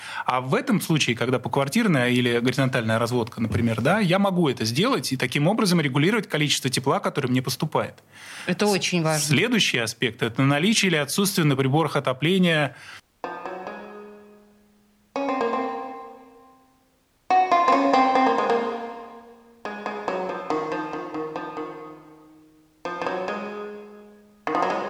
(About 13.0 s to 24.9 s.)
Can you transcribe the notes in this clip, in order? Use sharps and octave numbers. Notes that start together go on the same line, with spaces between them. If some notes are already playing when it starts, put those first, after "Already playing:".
F3
F#3
G#3
C#4
C4
A#3
C4
F#4
F4
C4
C#4
C4
C4
A#3
G#3
A#3
G#3
G#3
F#3
F3
D#3
F3
D#3
D#3
F3
D#3
F3
F3
F#3
G#3
D#3
F3
F#3
G#3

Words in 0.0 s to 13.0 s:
А в этом случае, когда поквартирная или горизонтальная разводка, например, да, я могу это сделать и таким образом регулировать количество тепла, которое мне поступает. Это очень важно. Следующий аспект– это наличие или отсутствие на приборах отопления